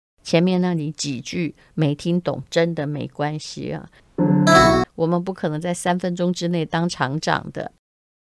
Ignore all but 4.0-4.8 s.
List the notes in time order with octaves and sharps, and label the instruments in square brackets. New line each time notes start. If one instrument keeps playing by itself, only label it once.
[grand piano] D3 F#3 C4
[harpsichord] E4
[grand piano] B1 [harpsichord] F#4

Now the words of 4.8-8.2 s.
我们不可能在三分钟之内当厂长的。